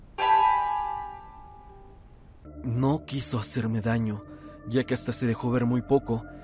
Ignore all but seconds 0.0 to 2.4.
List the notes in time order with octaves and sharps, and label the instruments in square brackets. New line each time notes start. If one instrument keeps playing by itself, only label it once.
[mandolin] G4 G#5 A5 B5